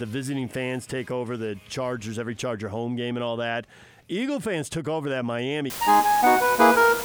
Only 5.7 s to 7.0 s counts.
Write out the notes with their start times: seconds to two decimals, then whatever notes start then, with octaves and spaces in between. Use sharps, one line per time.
5.81 A#5
5.87 G#3 D#4 G#4 G#5
6.05 G#5
6.22 B3 D#4 F#4 F#5
6.41 B4
6.58 A#3 E4 G#4 B4
6.76 A#4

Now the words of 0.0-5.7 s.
the visiting fans take over the Chargers, every Charger home game and all that. Eagle fans took over that Miami